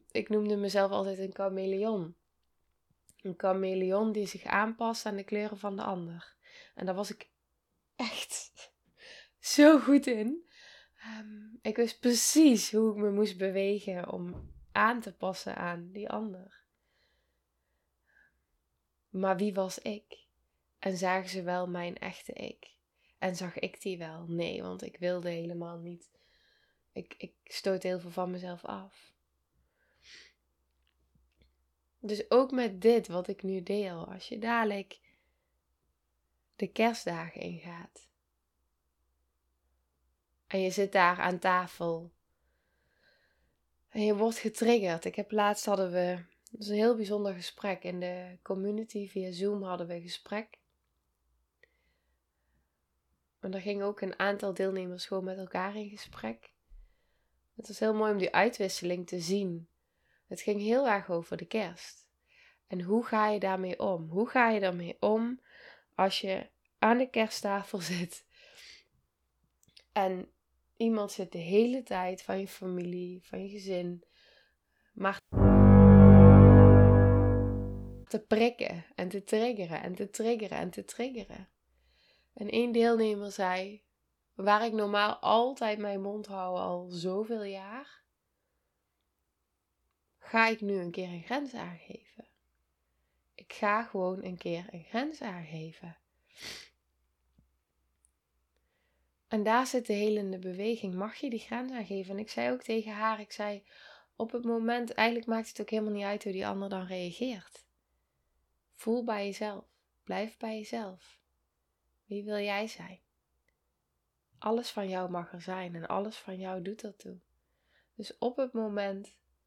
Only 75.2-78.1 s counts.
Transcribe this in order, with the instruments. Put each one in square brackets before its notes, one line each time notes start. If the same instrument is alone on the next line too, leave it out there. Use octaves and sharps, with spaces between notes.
[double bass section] G1 G2